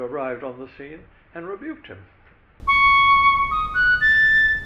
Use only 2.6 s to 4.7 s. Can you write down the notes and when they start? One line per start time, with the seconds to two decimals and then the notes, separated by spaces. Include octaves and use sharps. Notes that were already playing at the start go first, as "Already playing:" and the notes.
2.68 C#6
3.51 D#6
3.74 F#6
4.01 A6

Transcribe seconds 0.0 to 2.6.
arrived on the scene, and rebuked him.